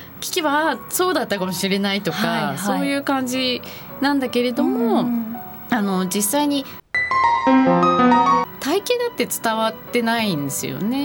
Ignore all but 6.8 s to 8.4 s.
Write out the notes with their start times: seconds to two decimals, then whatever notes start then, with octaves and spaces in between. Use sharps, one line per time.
6.95 B6
7.11 C6
7.24 A#5
7.47 C4
7.67 F3
7.83 D#6
7.99 B3
8.11 A#5
8.26 C#6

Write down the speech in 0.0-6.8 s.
聞けばそうだったかもしれないとか、はいはい、そういう感じなんだけれども、あの実際に